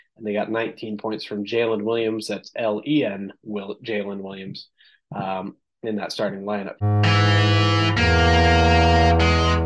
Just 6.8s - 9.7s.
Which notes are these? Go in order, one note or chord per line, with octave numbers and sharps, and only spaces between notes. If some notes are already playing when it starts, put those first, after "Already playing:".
Already playing: G#2
E3
E2 A#3
G#3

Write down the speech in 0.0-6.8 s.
and they got 19 points from Jalen Williams. That's L E N, Will Jalen Williams, um, in that starting lineup.